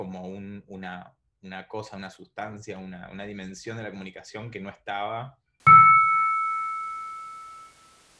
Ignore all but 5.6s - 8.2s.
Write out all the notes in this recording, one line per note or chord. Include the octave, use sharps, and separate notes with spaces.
E6 C#7